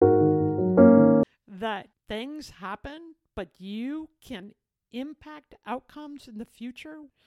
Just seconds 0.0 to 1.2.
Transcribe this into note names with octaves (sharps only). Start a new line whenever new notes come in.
G#2 F#4 A#4
D#3
G#2
F#3
G#2 A#3 C#4
D#3